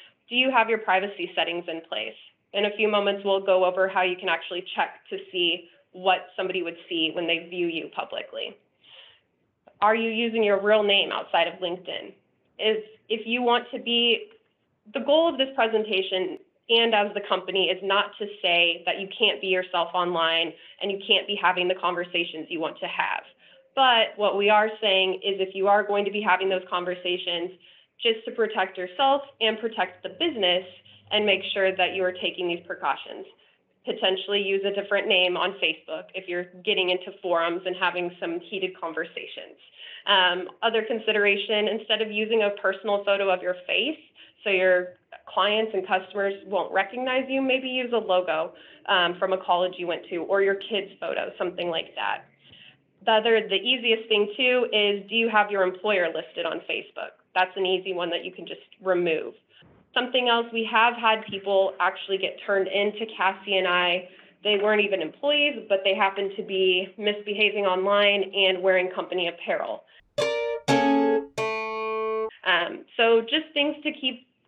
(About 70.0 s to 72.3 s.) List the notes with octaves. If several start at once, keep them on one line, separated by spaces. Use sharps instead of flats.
A#4 C5 D5
A#3 C#4 G#4 A4
A3